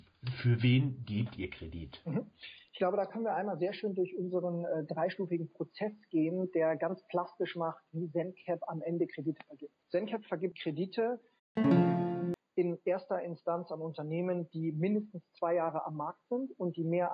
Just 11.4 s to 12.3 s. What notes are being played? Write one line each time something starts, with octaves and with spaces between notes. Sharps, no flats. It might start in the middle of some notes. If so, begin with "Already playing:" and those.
A3
C#3
F3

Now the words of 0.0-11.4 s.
für wen gebt ihr Kredit? Mhm. Ich glaube, da können wir einmal sehr schön durch unseren äh, dreistufigen Prozess gehen, der ganz plastisch macht, wie ZenCap am Ende Kredite vergibt. ZenCap vergibt Kredite